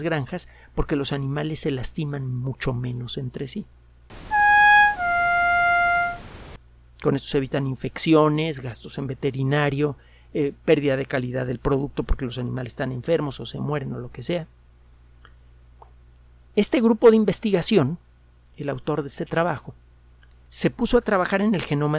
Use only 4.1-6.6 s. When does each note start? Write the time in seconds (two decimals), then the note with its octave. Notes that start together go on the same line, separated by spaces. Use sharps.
4.33 G#5
4.99 F5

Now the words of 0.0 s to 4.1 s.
granjas porque los animales se lastiman mucho menos entre sí.